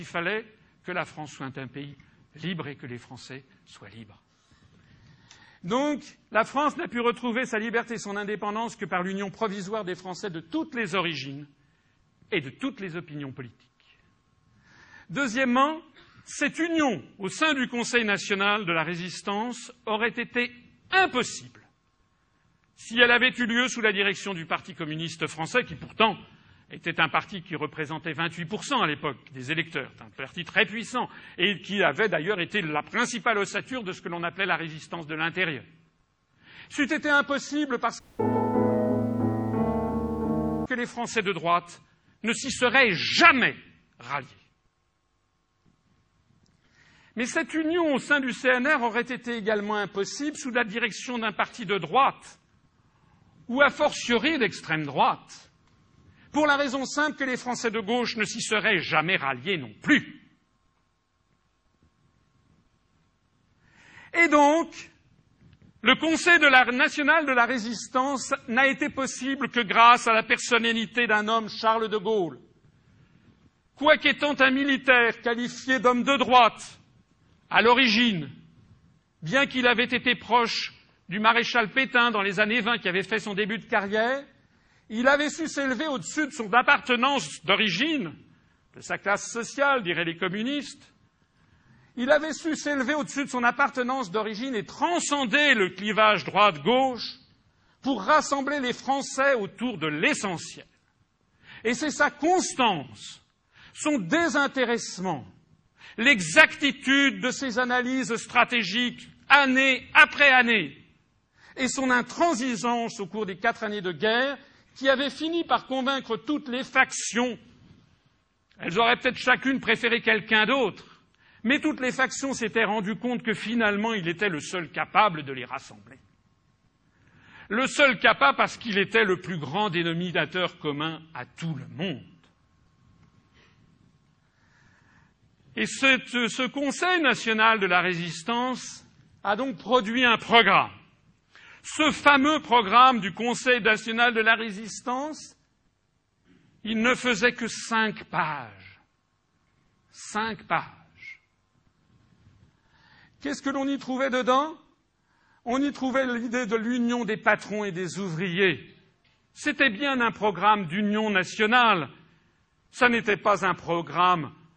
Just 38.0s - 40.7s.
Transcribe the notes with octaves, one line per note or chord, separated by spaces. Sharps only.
A2 G#3 B3 A4
A4
A2 G#3 B3 B4
D#5
A2 G#3 B3
A2 G#3 B3
D#2 D#3 A3
D#2 D#3 A3
D#2 D#3 A3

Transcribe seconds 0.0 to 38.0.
fallait que la France soit un pays libre et que les Français soient libres. Donc, la France n'a pu retrouver sa liberté et son indépendance que par l'union provisoire des Français de toutes les origines et de toutes les opinions politiques. Deuxièmement, cette union au sein du Conseil national de la résistance aurait été impossible si elle avait eu lieu sous la direction du Parti communiste français, qui pourtant était un parti qui représentait 28% à l'époque des électeurs, un parti très puissant, et qui avait d'ailleurs été la principale ossature de ce que l'on appelait la résistance de l'intérieur. C'eût été impossible parce